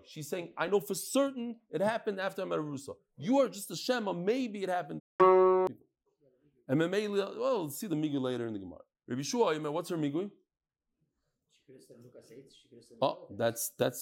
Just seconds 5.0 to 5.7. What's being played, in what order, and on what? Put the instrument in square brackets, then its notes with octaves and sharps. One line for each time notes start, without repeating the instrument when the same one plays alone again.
[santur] F#3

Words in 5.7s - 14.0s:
before. And Memeli, well, we'll see the Migui later in the Gemara. Rabbi Shua, what's her Migu? Oh, that's that's